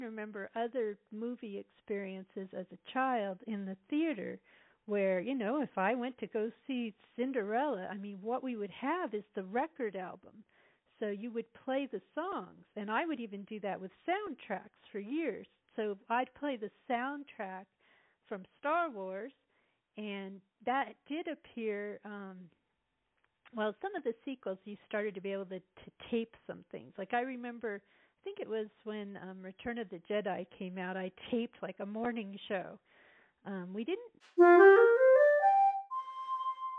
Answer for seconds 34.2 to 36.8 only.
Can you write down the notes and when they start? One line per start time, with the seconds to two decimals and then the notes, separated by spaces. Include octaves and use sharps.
34.38 F4
34.58 G4
34.76 A#4
34.97 C5
35.16 D5
35.41 G5
35.91 C6